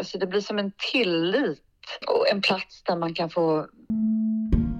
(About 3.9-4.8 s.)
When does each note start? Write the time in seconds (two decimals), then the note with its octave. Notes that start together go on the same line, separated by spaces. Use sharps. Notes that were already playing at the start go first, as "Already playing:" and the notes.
Already playing: A3
4.52 A#3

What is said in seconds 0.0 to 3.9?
Så det blir som en tillit och en plats där man kan få,